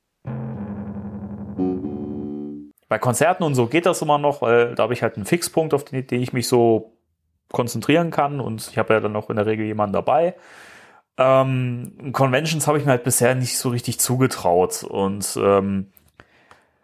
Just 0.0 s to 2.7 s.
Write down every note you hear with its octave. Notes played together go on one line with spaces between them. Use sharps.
D1 C3 A3
E1 G2 G#3
F#2
D2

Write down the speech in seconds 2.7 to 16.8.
bei Konzerten und so geht das immer noch, weil da habe ich halt einen Fixpunkt, auf den, den ich mich so konzentrieren kann und ich habe ja dann auch in der Regel jemanden dabei. Ähm, Conventions habe ich mir halt bisher nicht so richtig zugetraut und ähm,